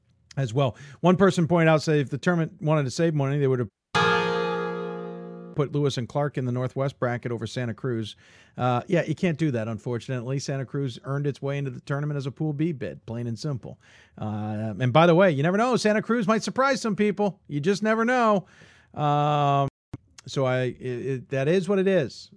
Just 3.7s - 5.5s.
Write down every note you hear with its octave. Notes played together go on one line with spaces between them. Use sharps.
F3 A#3 G#4